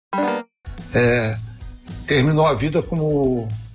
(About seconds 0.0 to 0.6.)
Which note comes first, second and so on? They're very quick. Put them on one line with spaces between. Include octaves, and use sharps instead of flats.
G3 D4 B3 A#3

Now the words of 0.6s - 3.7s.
É, terminou a vida como.